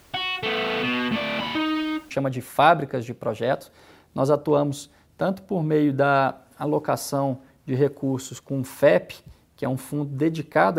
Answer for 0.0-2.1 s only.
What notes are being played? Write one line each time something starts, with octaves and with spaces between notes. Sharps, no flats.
F#4
A3 B3
B2
A2 D5
D#2 B5
D#4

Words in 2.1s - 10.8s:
chama de fábricas de projetos. Nós atuamos tanto por meio da alocação de recursos com o FEP, que é um fundo dedicado